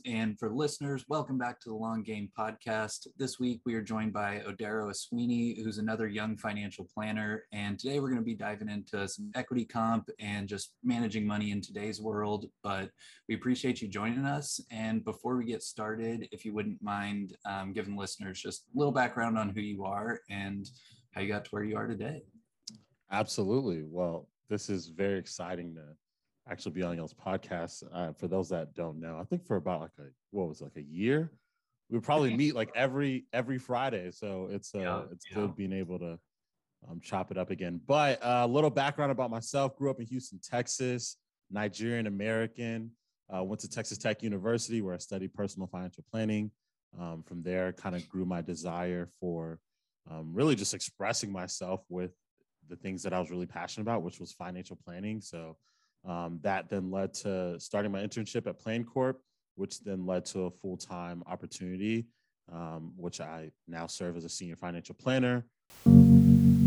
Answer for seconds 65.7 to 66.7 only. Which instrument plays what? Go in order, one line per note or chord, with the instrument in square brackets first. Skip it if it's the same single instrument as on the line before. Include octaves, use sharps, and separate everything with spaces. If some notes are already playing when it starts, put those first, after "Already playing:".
[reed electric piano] F2 C#3 F#3 A#3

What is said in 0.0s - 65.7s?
And for listeners, welcome back to the Long Game Podcast. This week, we are joined by Odaro Aisueni, who's another young financial planner. And today, we're going to be diving into some equity comp and just managing money in today's world. But we appreciate you joining us. And before we get started, if you wouldn't mind um, giving listeners just a little background on who you are and how you got to where you are today. Absolutely. Well, this is very exciting to actually be on y'all's podcast. Uh, for those that don't know, I think for about like a what was it, like a year, we would probably meet like every every Friday. So it's uh yeah, it's yeah. good being able to um, chop it up again. But uh, a uh, little background about myself: grew up in Houston, Texas, Nigerian American. Uh, went to Texas Tech University where I studied personal financial planning. Um, from there, kind of grew my desire for um, really just expressing myself with the things that I was really passionate about, which was financial planning. So um, that then led to starting my internship at PlanCorp, which then led to a full time opportunity, um, which I now serve as a senior financial planner.